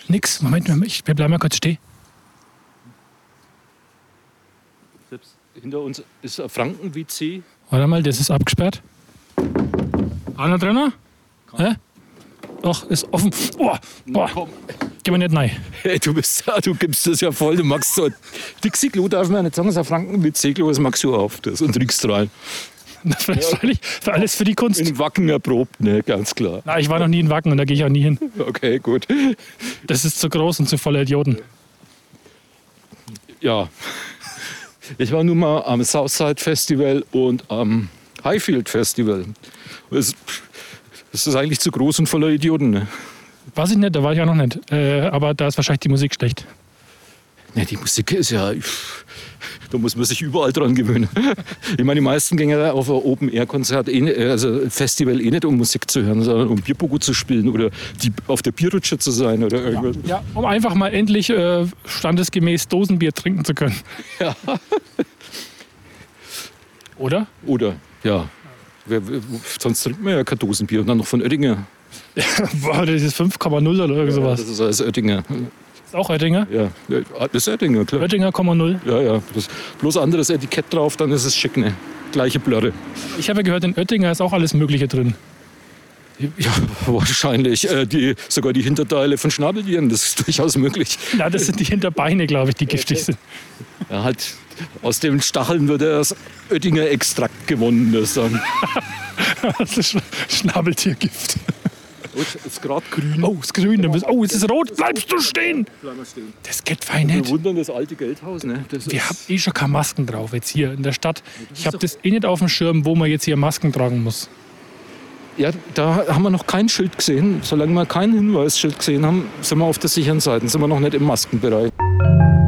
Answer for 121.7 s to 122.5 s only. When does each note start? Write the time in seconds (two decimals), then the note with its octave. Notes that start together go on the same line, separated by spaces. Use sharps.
121.80 F#2
122.00 C#3 E3
122.20 E2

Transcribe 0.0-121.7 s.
Nix. Moment, Moment, ich, wir bleiben mal kurz stehen. Selbst hinter uns ist Franken-WC. Warte mal, das ist abgesperrt. Einer drin? Hä? Doch, ist offen. Boah, boah. Komm. Geh mal nicht rein. Hey, du, bist, du gibst das ja voll. Du magst so. Dixie-Klo darf man ja nicht sagen, es ist ein Franken-WC-Klo, das magst du auf. Das und riechst rein. Das ist völlig, für alles für die Kunst. In Wacken erprobt, ne, ganz klar. Na, ich war noch nie in Wacken und da gehe ich auch nie hin. Okay, gut. Das ist zu groß und zu voller Idioten. Ja. Ich war nun mal am Southside Festival und am Highfield Festival. Es, es ist eigentlich zu groß und voller Idioten. Ne? Weiß ich nicht, da war ich auch noch nicht. Äh, aber da ist wahrscheinlich die Musik schlecht. Ne, die Musik ist ja. Da muss man sich überall dran gewöhnen. Ich meine, die meisten gehen ja auf ein Open-Air-Konzert, eh, also Festival eh nicht, um Musik zu hören, sondern um Bierpogo zu spielen oder die, auf der Bierrutsche zu sein oder irgendwas. Ja, um einfach mal endlich äh, standesgemäß Dosenbier trinken zu können. Ja. Oder? Oder, ja. Sonst trinkt man ja kein Dosenbier und dann noch von Oettinger. Das ist 5,0 oder irgend Ja, sowas. das ist alles Oettinger. Ist auch Oettinger? Ja, das ist Oettinger, klar. Oettinger, 0. Ja, ja. Das, bloß anderes Etikett drauf, dann ist es schick, ne? Gleiche Blöre. Ich habe ja gehört, in Oettinger ist auch alles Mögliche drin. Ja, wahrscheinlich. Äh, die, sogar die Hinterteile von Schnabeltieren, das ist durchaus möglich. Na, das sind die Hinterbeine, glaube ich, die giftig sind. Ja, halt, aus den Stacheln wird das Oettinger Extrakt gewonnen, das dann. Das ist Sch- Schnabeltiergift. Oh, ist gerade grün. Oh, es ist grün. dann bist- Oh, es ist rot. Bleibst du stehen? Bleib stehen. Das geht fein Wir nicht. wundern das alte Geldhaus, ne? Das Wir ist- haben eh schon keine Masken drauf jetzt hier in der Stadt. Ich habe das eh nicht auf dem Schirm, wo man jetzt hier Masken tragen muss. Ja, da haben wir noch kein Schild gesehen. Solange wir kein Hinweisschild gesehen haben, sind wir auf der sicheren Seite. Sind wir noch nicht im Maskenbereich.